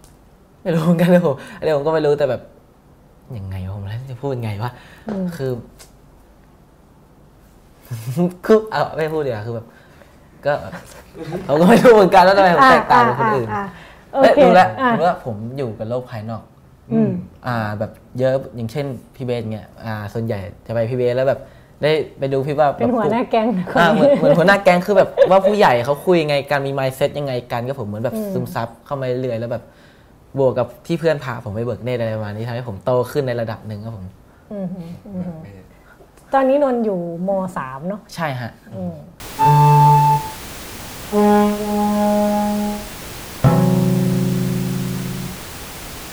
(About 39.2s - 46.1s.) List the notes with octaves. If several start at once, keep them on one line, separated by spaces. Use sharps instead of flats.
D3 A5
G#3
G#3
C3 E3 F#3